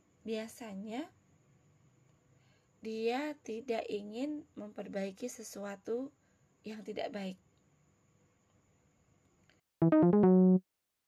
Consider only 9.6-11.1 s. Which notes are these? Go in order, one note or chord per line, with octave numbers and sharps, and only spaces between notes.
E3
D#4
F3
G#3
F#3